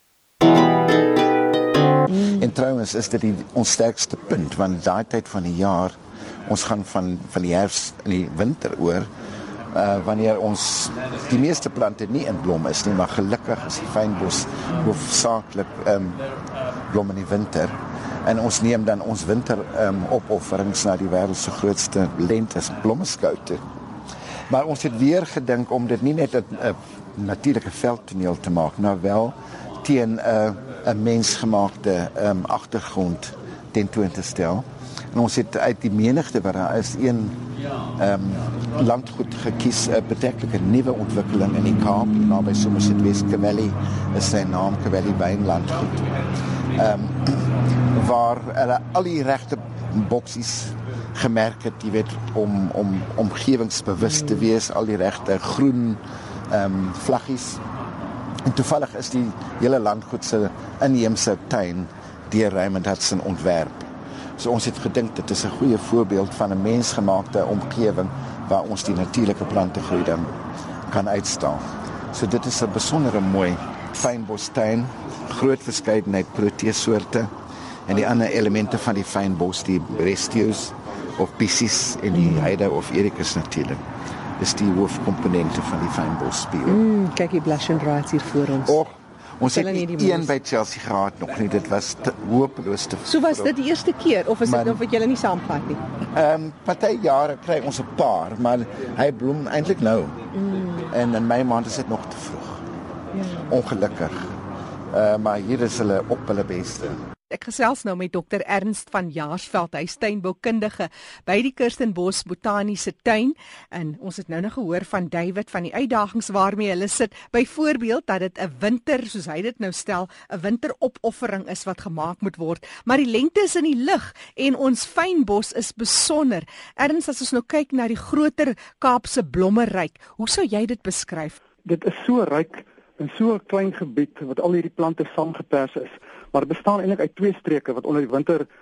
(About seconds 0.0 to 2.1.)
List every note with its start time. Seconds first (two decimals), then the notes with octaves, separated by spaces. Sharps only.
0.41 B2 E3 F#3 G#3
0.55 G3 B3 B5
0.88 D#4 G#4 A4
1.16 G4 B4
1.53 D#5
1.74 D3 C4 F#4 G#5